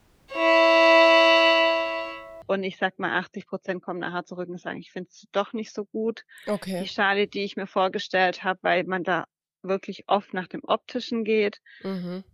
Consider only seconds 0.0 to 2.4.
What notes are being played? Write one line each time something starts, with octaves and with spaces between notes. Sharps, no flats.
E4 C#5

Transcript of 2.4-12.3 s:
Und ich sag mal, 80 Prozent kommen nachher zurück und sagen, ich finde es doch nicht so gut. Okay. Die Schale, die ich mir vorgestellt habe, weil man da wirklich oft nach dem Optischen geht, mhm.